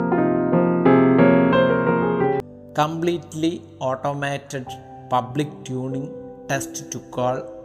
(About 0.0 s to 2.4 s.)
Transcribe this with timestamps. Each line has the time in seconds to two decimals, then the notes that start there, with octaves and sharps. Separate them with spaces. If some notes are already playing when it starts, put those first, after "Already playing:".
Already playing: C3 F3 A#3 A#4
0.12 F4
0.18 C3 D#4
0.52 F3 A#3
0.85 C3 G#4
1.18 F3 A#3 C#5
1.52 C3 C5
1.70 A#4
1.86 F3 A#3 A#4
2.02 G#4
2.19 C#3 G4